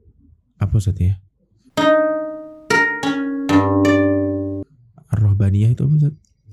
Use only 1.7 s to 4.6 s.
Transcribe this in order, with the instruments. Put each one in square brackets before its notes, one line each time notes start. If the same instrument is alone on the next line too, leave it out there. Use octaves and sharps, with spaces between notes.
[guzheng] D#4
A#4
C#4
G2
D5